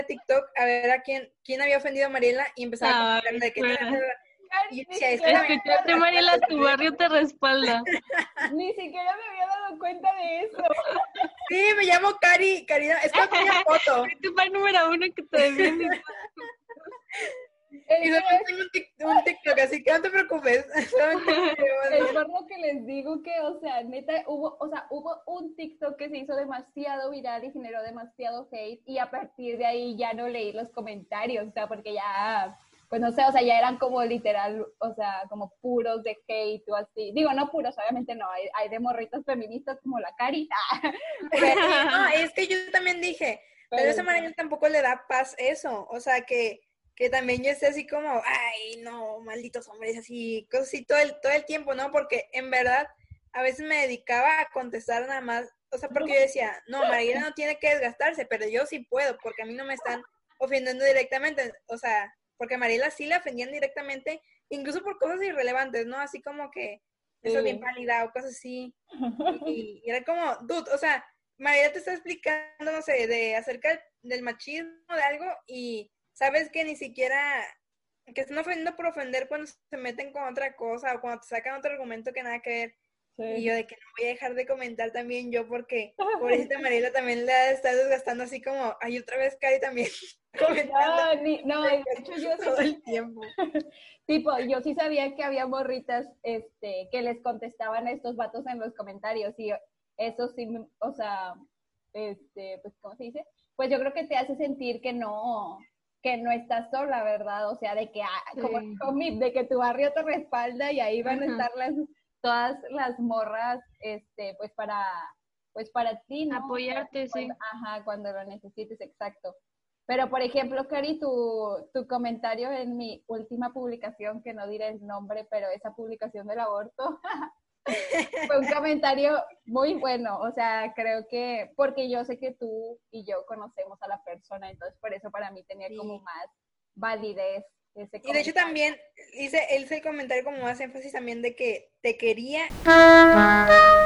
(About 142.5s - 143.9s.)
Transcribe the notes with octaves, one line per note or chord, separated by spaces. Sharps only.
E4
G#3
D#5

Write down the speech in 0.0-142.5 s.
TikTok a ver a quién, quién había ofendido a Mariela y empezaba a comentar de que, fuera. Y decía, Ni "Esta siquiera- Escuchaste, Mariela, tu barrio te respalda. Ni siquiera me había dado cuenta de eso. Sí, me llamo Cari, Karina, es que no tenía foto. Tu fan número uno que te defiende. Tengo un, TikTok, así que no te preocupes. Es por lo que les digo que, o sea, neta, hubo, o sea, hubo un TikTok que se hizo demasiado viral y generó demasiado hate y a partir de ahí ya no leí los comentarios, o sea, porque ya, pues no sé, o sea, ya eran como literal, o sea, como puros de hate o así. Digo, no puros, obviamente no, hay, hay de morritas feministas como la Cari. No, es que yo también dije, pero Pero esa manera tampoco le da paz eso. O sea, que, que también yo esté así como, ay, no, malditos hombres, así, cosas así todo el, todo el tiempo, ¿no? Porque en verdad, a veces me dedicaba a contestar nada más, o sea, porque yo decía, no, Mariela no tiene que desgastarse, pero yo sí puedo, porque a mí no me están ofendiendo directamente, o sea, porque a Mariela sí la ofendían directamente, incluso por cosas irrelevantes, ¿no? Así como que eso Sí. bien pálida o cosas así. Y, y era como, dude, o sea, Mariela te está explicando, no sé, de acerca del, del machismo, de algo, y sabes que ni siquiera, que están ofendiendo por ofender cuando se meten con otra cosa o cuando te sacan otro argumento que nada que ver. Y yo de que no voy a dejar de comentar también yo porque pobrecita Mariela también la está desgastando así como, ay, otra vez Cari también comentando No, ni- no, de hecho yo todo sí, el tiempo. tipo, yo sí sabía que había morritas este, que les contestaban a estos vatos en los comentarios y eso sí, o sea, este, pues, ¿cómo se dice? Pues yo creo que te hace sentir que no, que no estás sola, ¿verdad? O sea, de que, ah, como Sí. de que tu barrio te respalda y ahí van a estar las, todas las morras, este, pues para, pues para ti, ¿no? Apoyarte, sí. Cuando- Ajá, cuando lo necesites, exacto. Pero, por ejemplo, Cari, tu, tu comentario en mi última publicación, que no diré el nombre, pero esa publicación del aborto, fue un comentario muy bueno. O sea, creo que, porque yo sé que tú y yo conocemos a la persona, entonces por eso para mí tenía como más validez ese Y de hecho comentario. también hice, él hizo el comentario como más énfasis también de que te quería